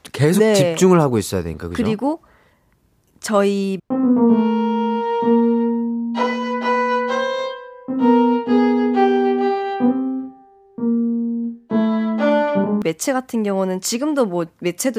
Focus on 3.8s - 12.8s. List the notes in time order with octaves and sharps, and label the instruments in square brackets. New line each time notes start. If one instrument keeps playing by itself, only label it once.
[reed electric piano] C4
B3
A#3
[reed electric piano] A3 [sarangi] A#4
[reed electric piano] A#3
[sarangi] B4
B4
C5
[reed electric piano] C4
[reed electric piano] B3 [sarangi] A#4
[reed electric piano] B3 [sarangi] G#4
[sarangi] G4
G4
[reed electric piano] B3
C4
A#3
[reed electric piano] A3 [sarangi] E4
[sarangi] D4
[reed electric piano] G3
G#3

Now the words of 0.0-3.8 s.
계속 네. 집중을 하고 있어야 되니까, 그죠? 그리고 저희